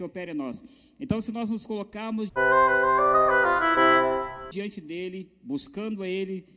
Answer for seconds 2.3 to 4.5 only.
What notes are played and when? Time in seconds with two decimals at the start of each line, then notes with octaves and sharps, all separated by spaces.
2.36 C3 B4
2.52 C5
2.68 B4
2.83 C5
2.99 D5
3.14 D#5
3.29 B4
3.45 F4
3.60 E4
3.76 C3 E4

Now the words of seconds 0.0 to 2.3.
opera em nós. Então, se nós nos colocarmos